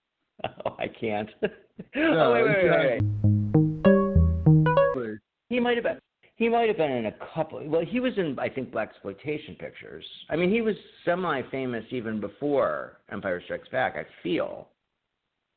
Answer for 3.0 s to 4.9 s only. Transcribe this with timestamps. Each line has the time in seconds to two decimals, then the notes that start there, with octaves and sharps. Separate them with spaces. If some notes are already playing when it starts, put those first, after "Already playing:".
Already playing: G#2
3.24 G#2
3.54 D#3
3.85 G3 C#5
4.15 E2
4.46 D#3
4.66 B4
4.77 C#5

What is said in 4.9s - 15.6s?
wait. He might have been. He might have been in a couple. Well, he was in I think black exploitation pictures. I mean, he was semi-famous even before Empire Strikes Back. I feel.